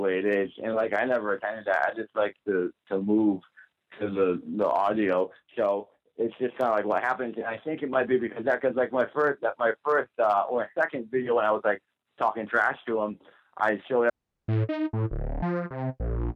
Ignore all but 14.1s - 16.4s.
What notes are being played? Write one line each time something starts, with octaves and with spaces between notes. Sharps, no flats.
A2
D#4
A2
D1
F3
C3
A#1